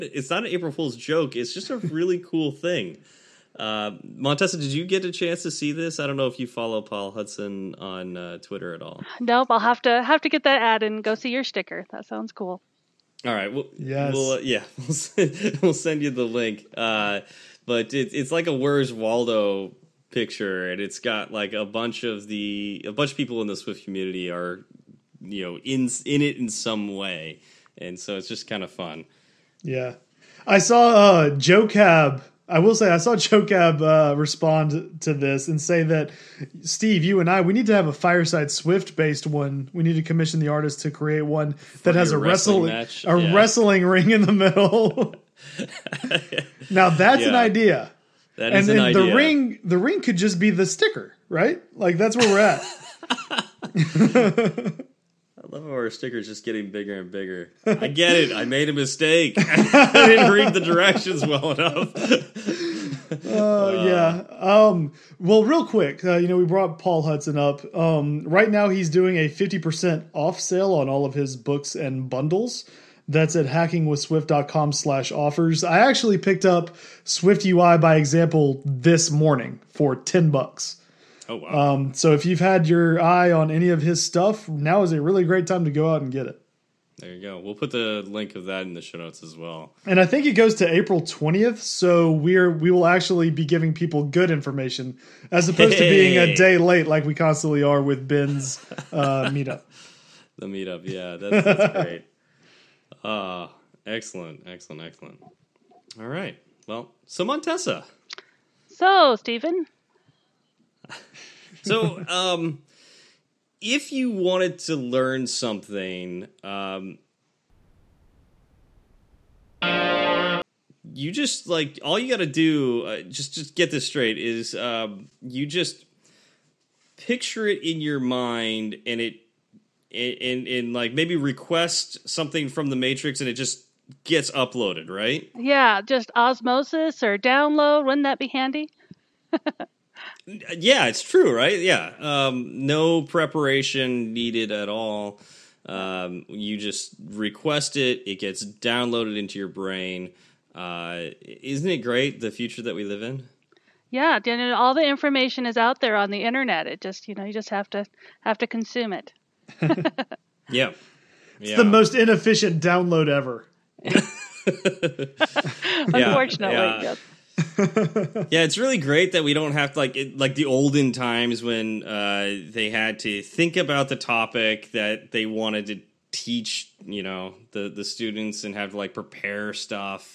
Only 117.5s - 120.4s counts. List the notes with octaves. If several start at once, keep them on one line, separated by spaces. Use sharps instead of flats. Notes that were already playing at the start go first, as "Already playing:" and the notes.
G#1 A#2 F3 D4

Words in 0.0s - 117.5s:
It's not an April Fool's joke. It's just a really cool thing. Uh, Montessa, did you get a chance to see this? I don't know if you follow Paul Hudson on uh, Twitter at all. Nope, I'll have to have to get that ad and go see your sticker. That sounds cool. All right. Well, Yes. We'll, uh, yeah, we'll send, you the link. Uh, but it, it's like a Where's Waldo picture, and it's got like a bunch of the a bunch of people in the Swift community are you know in in it in some way, and so it's just kind of fun. Yeah. I saw uh, Joe Cab. I will say I saw Joe Cab uh, respond to this and say that Steve, you and I, we need to have a Fireside Swift based one. We need to commission the artist to create one that has a wrestling match, a yeah. wrestling ring in the middle. now that's an idea. That And is an idea. the ring the ring could just be the sticker, right? Like that's where we're at. I love how our sticker's just getting bigger and bigger. I get it. I made a mistake. I didn't read the directions well enough. Uh, yeah. Um, well, real quick, uh, you know, we brought Paul Hudson up. Um, right now, he's doing a 50% off sale on all of his books and bundles. That's at hackingwithswift.com slash offers. I actually picked up Swift UI by example this morning for 10 bucks. Oh wow. Um, so if you've had your eye on any of his stuff, now is a really great time to go out and get it. There you go. We'll put the link of that in the show notes as well. And I think it goes to April 20th, so we're we will actually be giving people good information as opposed to being a day late like we constantly are with Ben's uh, meetup. The meetup, yeah, that's, that's great. Uh, excellent, excellent, excellent. All right. Well, so Montessa. So, Stephen, So, um, if you wanted to learn something, um,